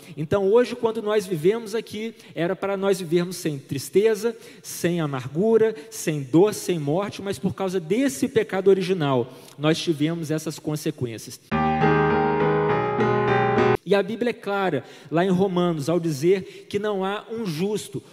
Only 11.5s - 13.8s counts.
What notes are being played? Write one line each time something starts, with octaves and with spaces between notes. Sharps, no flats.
D#2 G4
D#3 G#3 G#4
D#2 A#4
D#3 G#3 B4
B1 G#4
B2 G#3
B1 G4
B2 G#3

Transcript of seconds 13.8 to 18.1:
E a Bíblia é clara, lá em Romanos, ao dizer que não há um justo,